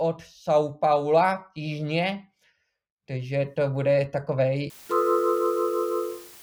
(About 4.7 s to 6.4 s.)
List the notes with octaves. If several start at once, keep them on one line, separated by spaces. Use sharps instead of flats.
F4 A4 B4 C6 D#6 E6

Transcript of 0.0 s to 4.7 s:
od São Paula jižně, takže to bude takové